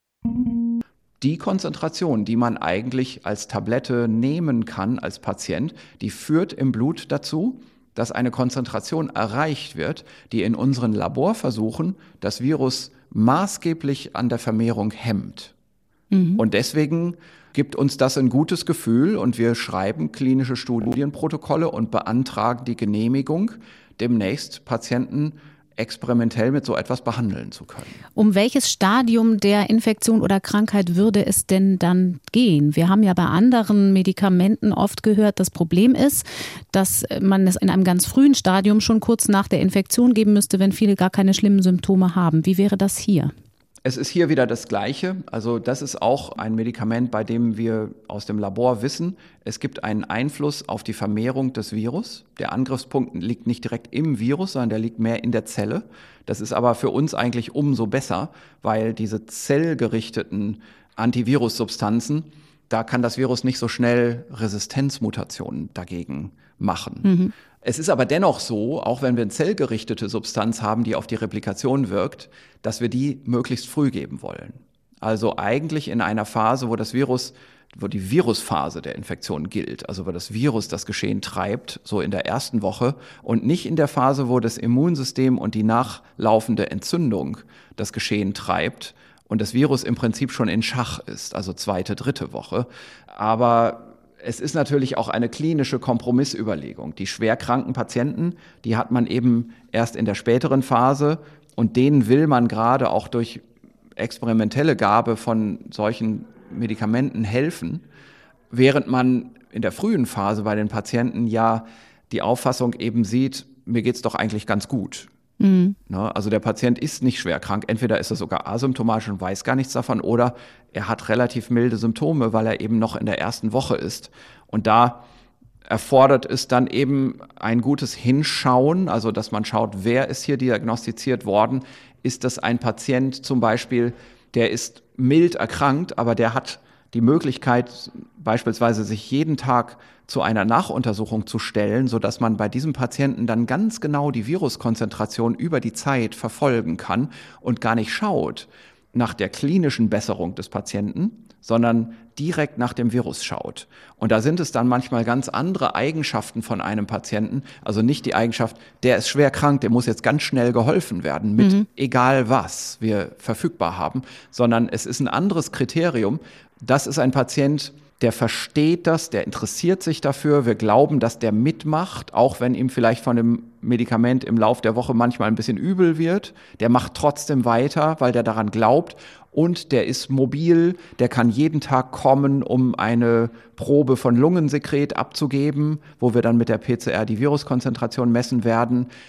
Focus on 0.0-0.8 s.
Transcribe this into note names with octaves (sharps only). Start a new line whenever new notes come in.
A#3
B3
A#3